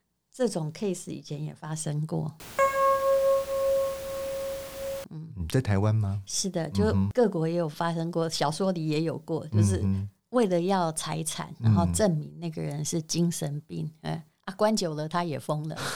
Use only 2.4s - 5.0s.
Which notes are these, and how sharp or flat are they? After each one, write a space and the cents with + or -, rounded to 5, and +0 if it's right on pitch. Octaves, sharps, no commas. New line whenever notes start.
C#5 -30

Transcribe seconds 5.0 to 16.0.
嗯，在台湾吗？是的，就各国也有发生过，小说里也有过，就是为了要财产，然后证明那个人是精神病。嗯。啊，关久了他也疯了。